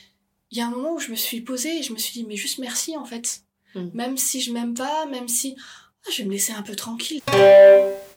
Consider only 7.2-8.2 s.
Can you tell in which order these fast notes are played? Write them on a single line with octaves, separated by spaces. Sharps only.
C#4 G3 C4